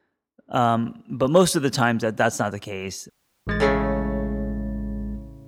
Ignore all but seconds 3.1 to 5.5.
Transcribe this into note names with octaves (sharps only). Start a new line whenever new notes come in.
A1 G#3 A6
A2 C#3 A3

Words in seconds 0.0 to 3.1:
Um, but most of the times that that's not the case.